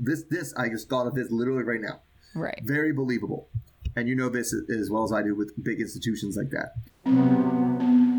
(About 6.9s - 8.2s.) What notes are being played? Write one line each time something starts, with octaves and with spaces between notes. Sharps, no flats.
C3 F#3 B3 C4
B3